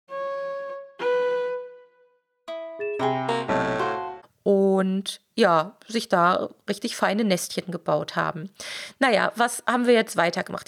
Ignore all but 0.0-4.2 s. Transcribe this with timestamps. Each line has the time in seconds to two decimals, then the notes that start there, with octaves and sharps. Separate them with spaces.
0.10 C#5
0.99 B4
2.48 E4 D#6
2.79 G#4 A6 E7
2.99 C3 G#4 G5 A#5 B5
3.28 A#3 F#4
3.49 B1 A2 C3 C#5 D#5 A5
3.79 F#4 C5 F5 A5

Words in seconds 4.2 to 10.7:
und ja, sich da richtig feine Nestchen gebaut haben. Naja, was haben wir jetzt weitergemacht?